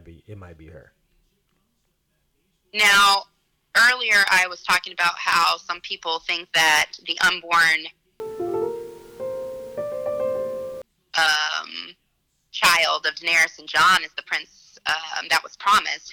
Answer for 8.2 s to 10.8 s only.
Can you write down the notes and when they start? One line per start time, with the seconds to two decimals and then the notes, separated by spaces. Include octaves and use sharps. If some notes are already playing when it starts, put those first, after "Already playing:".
Already playing: A4
8.39 F4
8.46 G4
8.54 A4
8.61 A#4
9.20 C5
9.77 D5
9.92 C5
10.06 D5
10.20 C5
10.35 C5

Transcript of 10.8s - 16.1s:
um, child of Daenerys and Jon is the prince um, that was promised.